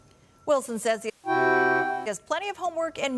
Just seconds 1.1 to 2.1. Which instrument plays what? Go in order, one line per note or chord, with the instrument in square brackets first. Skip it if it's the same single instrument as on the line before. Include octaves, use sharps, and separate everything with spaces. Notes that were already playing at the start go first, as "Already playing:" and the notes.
[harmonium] C3 E4 F#4 G5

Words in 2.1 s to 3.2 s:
has plenty of homework and